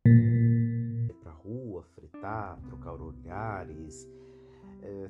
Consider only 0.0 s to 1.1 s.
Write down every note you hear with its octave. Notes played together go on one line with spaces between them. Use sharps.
A#2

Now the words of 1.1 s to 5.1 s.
ir pra rua, fretar, trocar olhares, é,